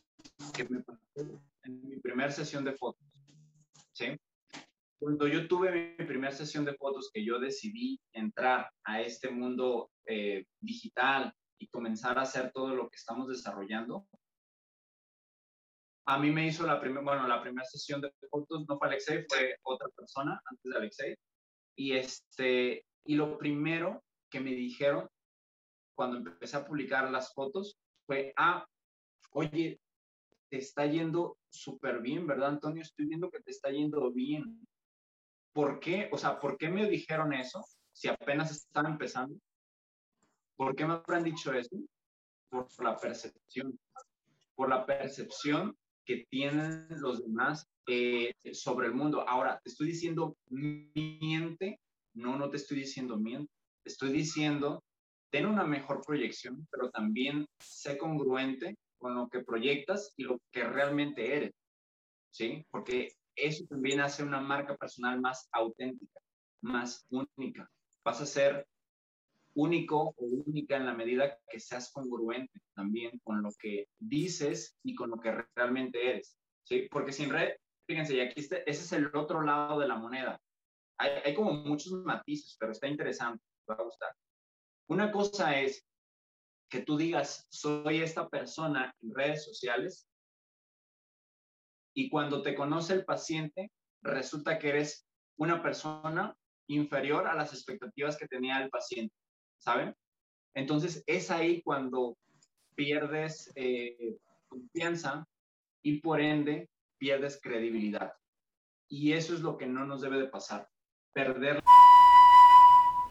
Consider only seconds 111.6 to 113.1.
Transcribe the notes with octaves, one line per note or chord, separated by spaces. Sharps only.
B5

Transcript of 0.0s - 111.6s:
que me pasó en mi primera sesión de fotos, ¿sí? Cuando yo tuve mi primera sesión de fotos, que yo decidí entrar a este mundo eh, digital y comenzar a hacer todo lo que estamos desarrollando, a mí me hizo la primera, bueno, la primera sesión de fotos no fue Alexei, fue otra persona antes de Alexei. Y este, y lo primero que me dijeron cuando empecé a publicar las fotos fue, ah, oye, te está yendo súper bien, ¿verdad, Antonio? Estoy viendo que te está yendo bien. ¿Por qué? O sea, ¿por qué me dijeron eso si apenas están empezando? ¿Por qué me habrán dicho eso? Por la percepción. Por la percepción que tienen los demás eh, sobre el mundo. Ahora, te estoy diciendo miente, no, no te estoy diciendo miente, te estoy diciendo ten una mejor proyección, pero también sé congruente con lo que proyectas y lo que realmente eres, ¿sí? Porque eso también hace una marca personal más auténtica, más única. Vas a ser único o única en la medida que seas congruente también con lo que dices y con lo que realmente eres. ¿sí? Porque sin red, fíjense, y aquí este, ese es el otro lado de la moneda. Hay, hay como muchos matices, pero está interesante, te va a gustar. Una cosa es que tú digas, soy esta persona en redes sociales, y cuando te conoce el paciente, resulta que eres una persona inferior a las expectativas que tenía el paciente. ¿saben? Entonces es ahí cuando pierdes eh, confianza y por ende pierdes credibilidad. Y eso es lo que no nos debe de pasar, perder